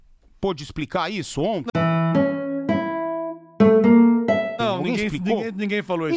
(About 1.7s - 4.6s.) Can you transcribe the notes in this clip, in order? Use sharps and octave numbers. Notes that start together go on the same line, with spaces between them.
E3
C#4
E4
A3
A#3
E5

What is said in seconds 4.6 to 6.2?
Não, Alguém ninguém, explicou? ninguém, ninguém falou isso.